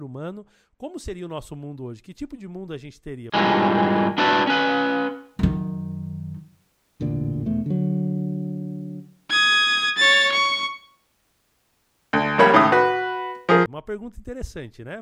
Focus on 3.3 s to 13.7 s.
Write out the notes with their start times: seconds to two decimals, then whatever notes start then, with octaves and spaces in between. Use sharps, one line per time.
3.34 G2 A#2 C#3 E3 G#3
4.18 D4 E4 F#4 B4 D5
4.47 C#4 B4
5.39 F#2 D#3
7.00 E1 A1 A#2 D3
7.46 E1 E2 A3
7.66 D3 F#3
9.30 D#6 G#6
9.97 C#5 A6
10.32 C#6
12.13 D2
12.38 A#1 G3 A#3 C#5 B5
12.53 C#2 A2 D#3 D#6
12.72 F#4 B4
13.49 F3 G#4 A#4